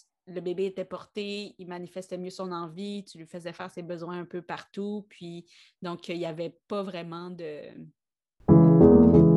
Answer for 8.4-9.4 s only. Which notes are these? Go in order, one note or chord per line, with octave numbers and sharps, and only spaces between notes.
C#3 E3 G#3
E2 G#3
A#3
A3
C#3 E3 G#3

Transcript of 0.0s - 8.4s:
le bébé était porté, il manifestait mieux son envie, tu lui faisais faire ses besoins un peu partout. Puis donc, il n'y avait pas vraiment de,